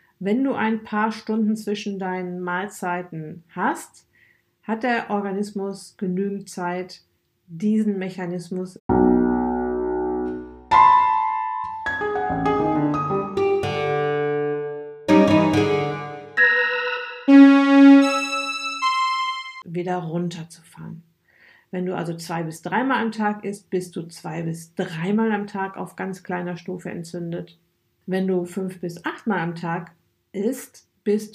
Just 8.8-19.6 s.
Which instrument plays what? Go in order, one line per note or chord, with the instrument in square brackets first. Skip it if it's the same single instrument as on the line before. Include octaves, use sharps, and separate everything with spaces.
[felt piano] B1
A5 B5 C6
G#6
G#4
F#5
A1
G#4
D#3
D3
D#6
G3
[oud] G4
D3
G3 C#4 D#4
E3 D#4
D3 G#4
[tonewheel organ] B4 A#5 E6 [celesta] G#6 A#6
[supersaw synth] C#4
E6
C6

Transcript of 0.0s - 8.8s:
Wenn du ein paar Stunden zwischen deinen Mahlzeiten hast, hat der Organismus genügend Zeit, diesen Mechanismus